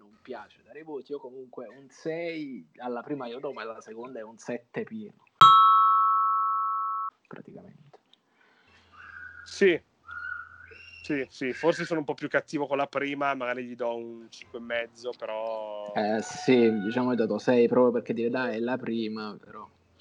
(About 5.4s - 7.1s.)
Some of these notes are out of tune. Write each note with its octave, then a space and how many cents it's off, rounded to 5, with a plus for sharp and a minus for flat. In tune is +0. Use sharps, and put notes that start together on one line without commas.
C#6 +0 E6 -5